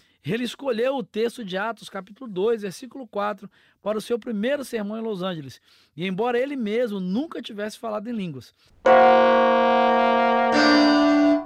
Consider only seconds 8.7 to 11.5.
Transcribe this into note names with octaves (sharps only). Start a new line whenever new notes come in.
A#3 E4 F#4 C5 E5
A2 D4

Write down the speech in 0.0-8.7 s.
Ele escolheu o texto de Atos, capítulo 2, versículo 4, para o seu primeiro sermão em Los Angeles. E embora ele mesmo nunca tivesse falado em línguas,